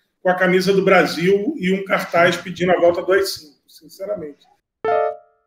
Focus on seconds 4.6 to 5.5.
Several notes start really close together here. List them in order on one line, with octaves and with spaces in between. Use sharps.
A4 F5 D#5 D5